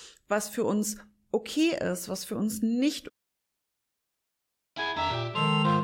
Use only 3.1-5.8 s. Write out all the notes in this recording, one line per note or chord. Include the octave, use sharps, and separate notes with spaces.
E4 G#4 G#5
F2 D#3 D4 E5 A#5
A#2 G4
D#3 F3 G#3 A4 C6 F7
D2 G#2 F4 C5